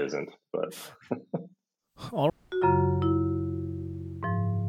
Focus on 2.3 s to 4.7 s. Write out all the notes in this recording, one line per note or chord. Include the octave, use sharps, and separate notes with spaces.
F#4
F#2 C#3 F#3 F4
E4
G#2 F3